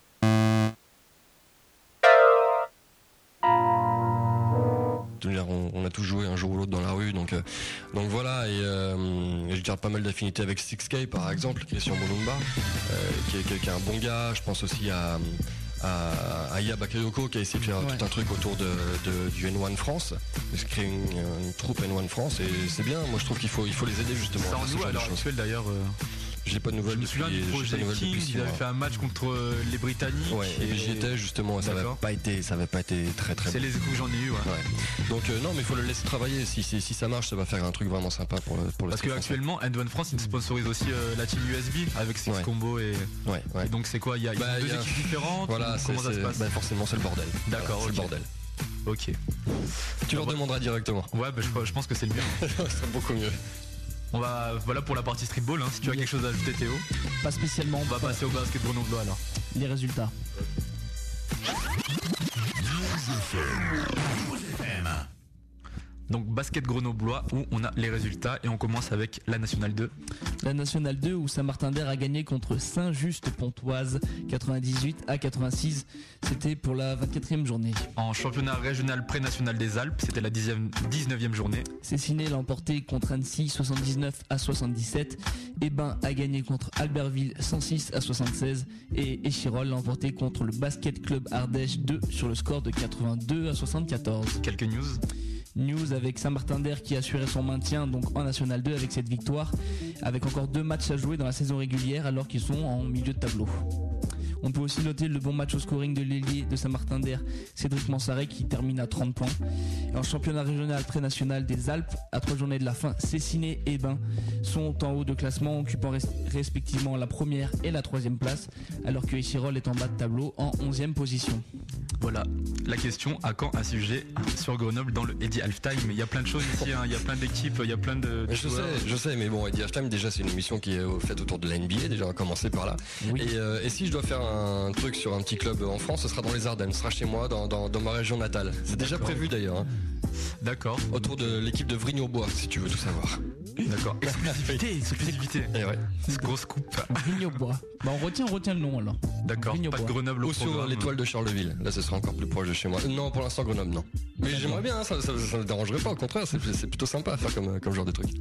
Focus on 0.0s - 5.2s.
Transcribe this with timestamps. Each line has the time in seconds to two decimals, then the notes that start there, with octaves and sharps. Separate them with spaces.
0.23 A2
2.03 A#4 C5 D5 E5 F5 D#6
3.43 G2 A#2 F4 F5 A#5 B5
4.52 D3 D#3 B3